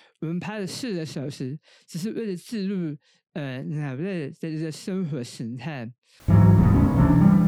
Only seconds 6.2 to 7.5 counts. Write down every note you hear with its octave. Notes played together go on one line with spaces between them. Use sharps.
G#2 E3 F#3
D1 C2 G#2 B2
F#1 C#2 C#4
C3 E3 F#3 D4
E3 G3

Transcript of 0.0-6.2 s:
我们趴了四个小时，只是为了记录呃鸟类的一个生活形态。